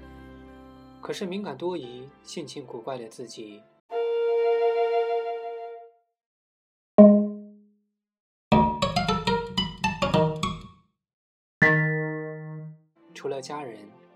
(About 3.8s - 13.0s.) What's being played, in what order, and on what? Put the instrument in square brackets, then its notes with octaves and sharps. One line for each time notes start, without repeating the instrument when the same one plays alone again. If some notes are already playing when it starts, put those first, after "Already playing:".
[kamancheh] A#4 F5
[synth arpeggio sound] G#3
[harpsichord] D2
C#5
F5
A4
A#4
B5
A5
C#4
D#3
C#6
[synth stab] D#3 [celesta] A6 B6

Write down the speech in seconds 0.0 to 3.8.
可是敏感多疑、性情古怪的自己，